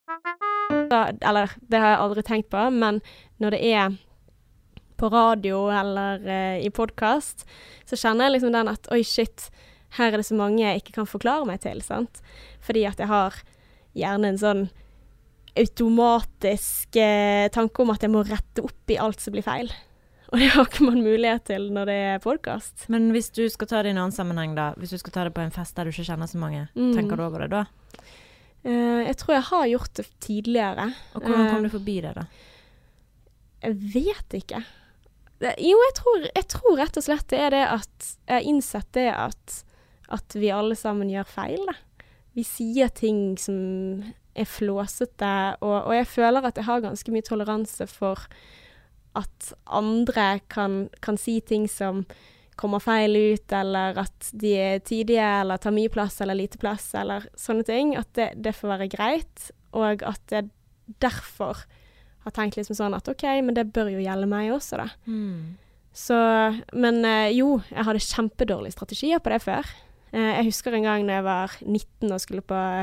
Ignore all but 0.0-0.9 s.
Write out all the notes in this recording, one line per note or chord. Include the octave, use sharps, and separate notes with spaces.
E4
F4
G#4
D4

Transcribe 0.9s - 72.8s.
Eller det har jeg aldri tenkt på. Men når det er på radio eller eh, i podkast, så kjenner jeg liksom den at oi, shit, her er det så mange jeg ikke kan forklare meg til, sant. Fordi at jeg har gjerne en sånn automatisk eh, tanke om at jeg må rette opp i alt som blir feil. Og det har ikke man mulighet til når det er podkast. Men hvis du skal ta det i en annen sammenheng, da. Hvis du skal ta det på en fest der du ikke kjenner så mange, Mm. tenker du over det da? Uh, jeg tror jeg har gjort det tidligere. Og hvordan kom kom du forbi det, da? Jeg vet ikke. Det, jo, jeg tror, jeg tror rett og slett det er det at Jeg har innsett det at, at vi alle sammen gjør feil, da. Vi sier ting som er flåsete, og, og jeg føler at jeg har ganske mye toleranse for at andre kan, kan si ting som kommer feil ut, eller at de er tidige, eller tar mye plass eller lite plass, eller sånne ting. At det, det får være greit, og at jeg derfor har tenkt liksom sånn at OK, men det bør jo gjelde meg også, da. Mm. Så Men eh, jo, jeg hadde kjempedårlige strategier på det før. Eh, jeg husker en gang da jeg var 19 og skulle på